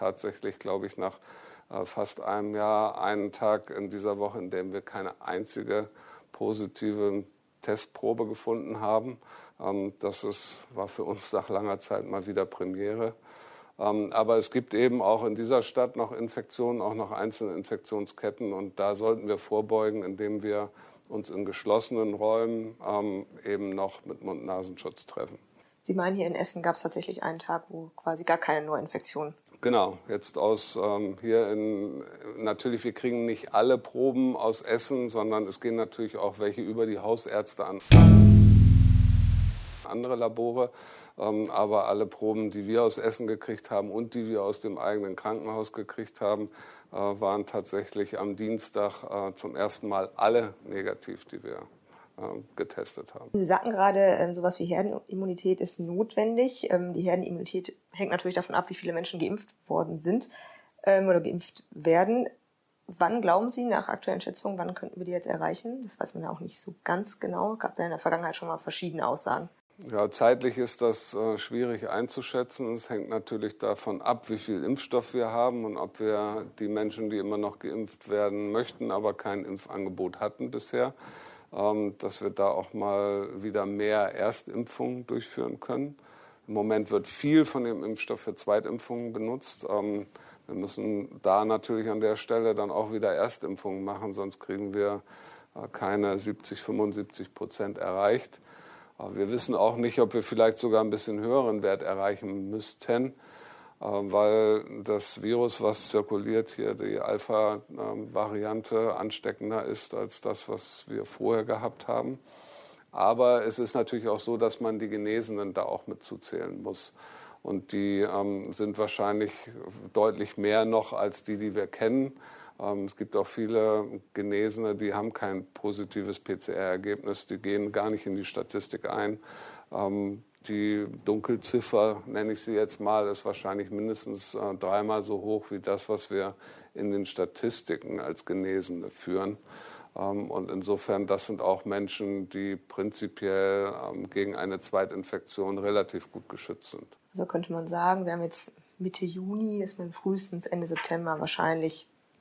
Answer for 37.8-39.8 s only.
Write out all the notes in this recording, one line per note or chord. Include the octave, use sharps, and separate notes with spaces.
E1 G#2 E3